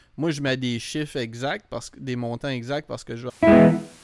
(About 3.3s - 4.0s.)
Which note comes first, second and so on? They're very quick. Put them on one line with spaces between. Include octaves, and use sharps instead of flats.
E4 G#3 B3 E3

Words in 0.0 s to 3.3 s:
Moi, je mets des chiffres exacts, parce que des montants exacts, parce que je veux